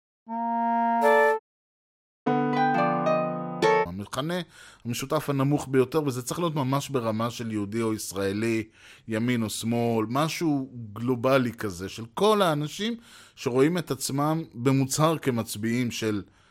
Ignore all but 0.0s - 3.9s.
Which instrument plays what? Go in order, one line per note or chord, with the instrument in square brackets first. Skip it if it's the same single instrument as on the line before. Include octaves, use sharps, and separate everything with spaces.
[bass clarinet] A#3
[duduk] A4 [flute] D5
[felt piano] D3 B3 F#5
[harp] B4 G5
F3 D5
D#5
[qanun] A4 A#4 C#5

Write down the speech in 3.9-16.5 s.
המכנה המשותף הנמוך ביותר, וזה צריך להיות ממש ברמה של יהודי או ישראלי, ימין או שמאל, משהו גלובלי כזה, של כל האנשים שרואים את עצמם במוצהר כמצביעים של,